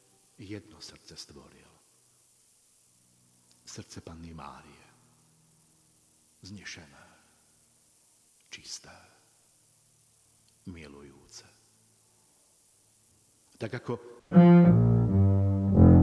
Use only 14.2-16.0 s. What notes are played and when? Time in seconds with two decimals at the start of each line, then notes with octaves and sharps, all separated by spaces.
14.32 F3
14.66 A#1
15.08 G2
15.71 F1